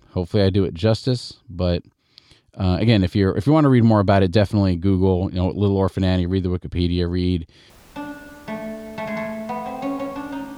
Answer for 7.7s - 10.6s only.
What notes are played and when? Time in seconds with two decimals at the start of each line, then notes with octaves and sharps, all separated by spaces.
7.96 D4
8.48 A3
8.98 A3
9.07 G#3
9.17 A3
9.49 B3
9.66 C4
9.82 C#4
10.00 C#4
10.16 D4
10.32 D#4